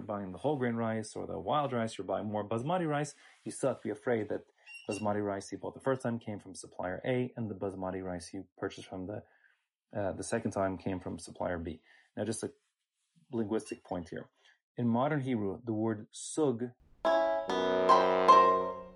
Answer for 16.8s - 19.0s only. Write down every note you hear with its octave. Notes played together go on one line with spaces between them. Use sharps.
C#4 E4
F#2 B3
C5 G5 B5
A#4 C5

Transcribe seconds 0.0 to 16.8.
buying the whole grain rice or the wild rice. You're buying more basmati rice. You still have to be afraid that basmati rice you bought the first time came from supplier A, and the basmati rice you purchased from the uh, the second time came from supplier B. Now, just a linguistic point here. In modern Hebrew, the word sug